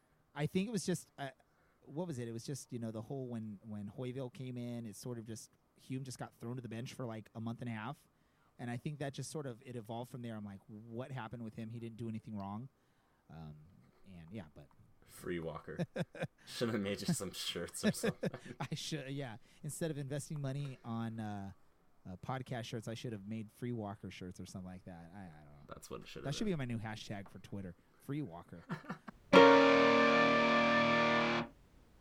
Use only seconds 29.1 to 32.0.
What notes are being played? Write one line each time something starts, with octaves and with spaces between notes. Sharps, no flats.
D#2 A#2 C#4 A#4 D5